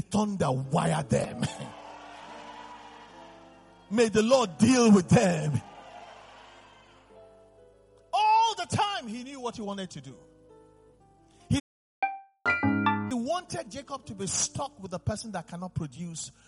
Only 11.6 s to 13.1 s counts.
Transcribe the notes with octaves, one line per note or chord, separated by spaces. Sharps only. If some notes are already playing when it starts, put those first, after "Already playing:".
G5
F6 B6 D7
G#2 C#4
A5 D6 A6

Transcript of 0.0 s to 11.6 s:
thunder wire them. May the Lord deal with them. All the time he knew what he wanted to do. He